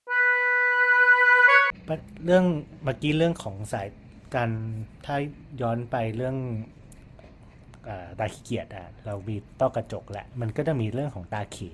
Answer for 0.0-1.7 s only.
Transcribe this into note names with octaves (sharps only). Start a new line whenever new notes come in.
B4
C#5